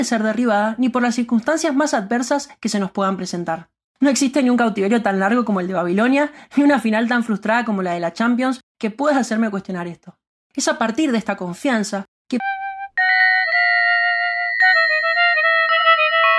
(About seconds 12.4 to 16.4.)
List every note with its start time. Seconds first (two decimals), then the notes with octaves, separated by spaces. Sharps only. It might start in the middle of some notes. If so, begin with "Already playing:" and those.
Already playing: G5
12.97 F#5 A#6
13.09 B6
13.20 A#6
13.46 E5
13.52 F5 B6
14.60 F#5 A#6
14.74 E5
14.88 D#5
15.01 E5
15.15 F5
15.35 D#5
15.42 E5
15.69 E5 E6
15.79 F5
15.83 E5
15.97 D#5
16.10 E5
16.24 C#6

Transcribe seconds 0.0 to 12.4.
ser derribada ni por las circunstancias más adversas que se nos puedan presentar. No existe ni un cautiverio tan largo como el de Babilonia, ni una final tan frustrada como la de la Champions que pueda hacerme cuestionar esto. Es a partir de esta confianza que